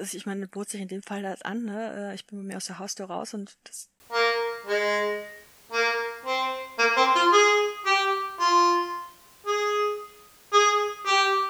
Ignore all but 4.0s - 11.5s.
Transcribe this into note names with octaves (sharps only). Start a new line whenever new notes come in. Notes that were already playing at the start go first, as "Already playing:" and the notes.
A#3
G#3
A#3
C4
A#3
C4
F4
G#4
G4
F4
G#4
G#4
G4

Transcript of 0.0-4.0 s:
ich meine, bot sich in dem Fall das an, ne? Äh, ich bin mit mir aus der Haustür raus und das